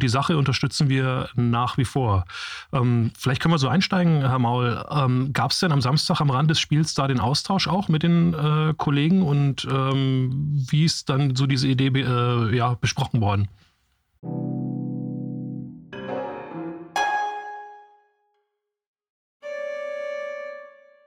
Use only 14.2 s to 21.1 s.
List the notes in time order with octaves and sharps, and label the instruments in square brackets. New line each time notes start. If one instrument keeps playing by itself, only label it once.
[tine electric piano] C3 E3 G3 B3 D4
[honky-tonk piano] G1 C3 G3 G#6 D#7 F#7
C4 C#4 F#4 G#4 A#4 D5
D#2
E3 F3 F4
[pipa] G#4 G#5
[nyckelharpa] C#5 D5